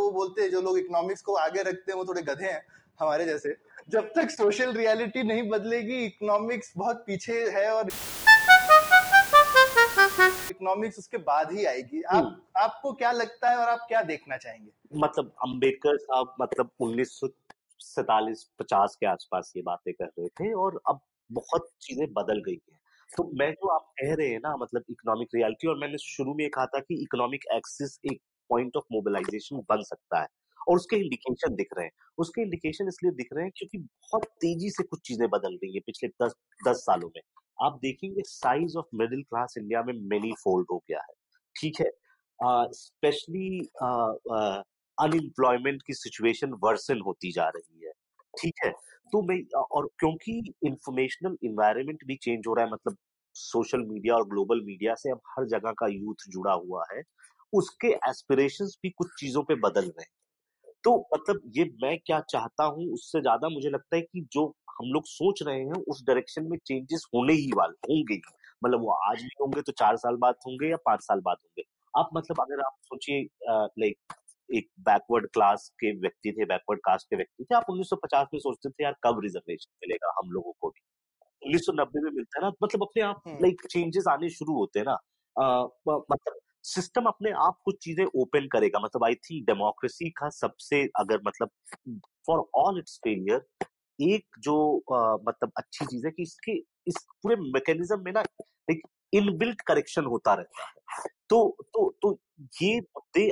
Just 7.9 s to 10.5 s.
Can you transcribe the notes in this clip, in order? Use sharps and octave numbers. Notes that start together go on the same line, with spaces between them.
A5
F#5
D#5
F#5
G5
D5
C5
A#4
G4
F#4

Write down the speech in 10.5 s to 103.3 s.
इकोनॉमिक्स उसके बाद ही आएगी। आप हम्म। आपको क्या लगता है और आप क्या देखना चाहेंगे? मतलब अंबेडकर साहब मतलब उन्नीस सैतालीस पचास के आसपास ये बातें कर रहे थे और अब बहुत चीज़ें बदल गई हैं। तो मैं जो आप कह रहे हैं ना मतलब इकोनॉमिक रियलिटी और मैंने शुरू में कहा था कि इकोनॉमिक एक्सिस एक पॉइंट ऑफ़ मोबिलाइजेशन बन सकता है और उसके इंडिकेशन दिख रहे हैं। उसके इंडिकेशन इसलिए दिख रहे हैं क्योंकि बहुत तेज़ी से कुछ चीज़ें बदल रही है पिछले दस दस सालों में। आप देखेंगे size of middle class India में मेनी फोल्ड हो गया है। ठीक है? स्पेशली अनएम्प्लॉयमेंट की सिचुएशन वर्सन होती जा रही है। ठीक है? तो मैं, और क्योंकि इंफॉर्मेशनल इन्वायरमेंट भी चेंज हो रहा है मतलब सोशल मीडिया और ग्लोबल मीडिया से अब हर जगह का यूथ जुड़ा हुआ है, उसके एस्पिरेशंस भी कुछ चीज़ों पे बदल रहे हैं। तो मतलब ये मैं क्या चाहता हूँ, उससे ज़्यादा मुझे लगता है कि जो हम लोग सोच रहे हैं, उस डायरेक्शन में चेंजेस होने ही वाले, होंगे मतलब वो आज भी होंगे तो चार साल बाद होंगे या पाँच साल बाद होंगे। आप मतलब अगर आप सोचिए लाइक एक बैकवर्ड क्लास के व्यक्ति थे बैकवर्ड कास्ट के व्यक्ति थे। आप 1950 में सोचते थे यार कब रिजर्वेशन मिलेगा हम लोगों को भी? 1990 में मिलता है ना मतलब अपने आप लाइक हम्म। चेंजेस आने शुरू होते हैं ना। मतलब सिस्टम अपने आप कुछ चीज़ें ओपन करेगा। मतलब आई थिंक डेमोक्रेसी का सबसे अगर मतलब फॉर ऑल इट्स फेलियर एक जो आ, मतलब अच्छी चीज़ है कि इसके इस पूरे मैकेनिज्म में ना एक इनबिल्ट करेक्शन होता रहता है। तो तो तो ये मुद्दे